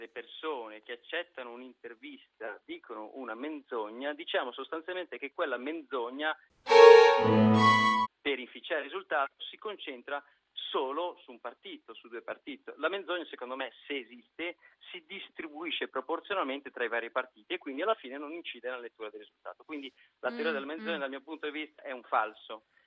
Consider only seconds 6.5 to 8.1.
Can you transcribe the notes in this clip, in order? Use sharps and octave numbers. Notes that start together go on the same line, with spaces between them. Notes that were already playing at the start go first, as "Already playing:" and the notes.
A4 A#4 C#5 G5 G#5
A2 B3
B5 C#6